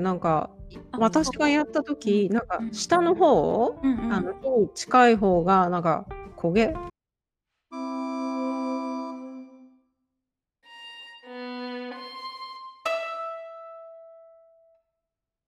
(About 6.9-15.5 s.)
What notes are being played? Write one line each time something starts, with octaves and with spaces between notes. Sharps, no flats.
C4 E4 D6
A#5
B3
C6
E5 E6